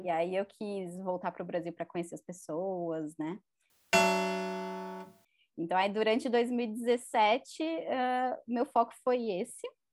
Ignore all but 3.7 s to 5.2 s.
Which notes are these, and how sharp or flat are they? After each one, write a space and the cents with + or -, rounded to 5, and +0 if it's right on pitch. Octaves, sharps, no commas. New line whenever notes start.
F#3 +20 D4 +5 E5 +40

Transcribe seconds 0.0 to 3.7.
E aí, eu quis voltar para o Brasil para conhecer as pessoas, né?